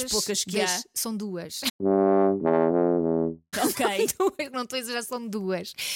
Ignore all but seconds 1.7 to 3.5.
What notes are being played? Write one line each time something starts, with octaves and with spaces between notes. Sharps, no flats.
G2
E2
F2
E2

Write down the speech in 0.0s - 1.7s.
Das poucas que das- há. São duas.